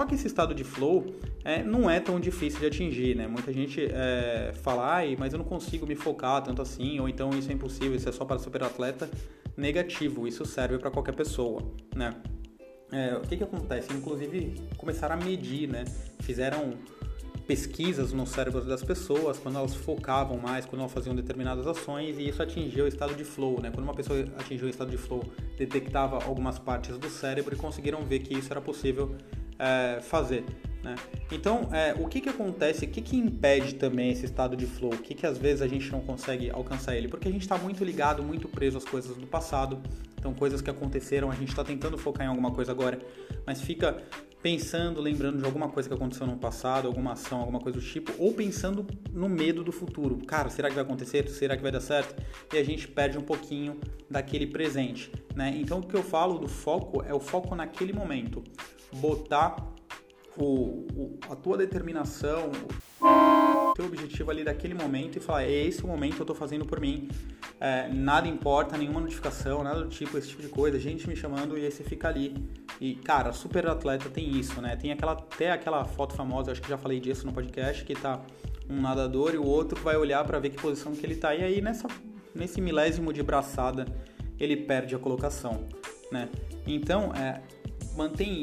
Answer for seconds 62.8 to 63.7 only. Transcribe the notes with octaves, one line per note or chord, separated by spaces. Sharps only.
C#4 D#4 E4 C6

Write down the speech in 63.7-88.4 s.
teu objetivo ali daquele momento e falar, é esse o momento que eu tô fazendo por mim. É, nada importa, nenhuma notificação, nada do tipo, esse tipo de coisa, gente me chamando e aí você fica ali. E, cara, super atleta tem isso, né? Tem aquela, até aquela foto famosa, acho que já falei disso no podcast, que tá um nadador e o outro vai olhar para ver que posição que ele tá. E aí nessa, nesse milésimo de braçada ele perde a colocação, né? Então, é, mantém